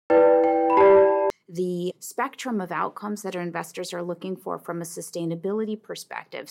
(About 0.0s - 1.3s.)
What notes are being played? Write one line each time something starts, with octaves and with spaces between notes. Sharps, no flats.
E4 B4 D5 G5
G5
B5
G4 D5 A5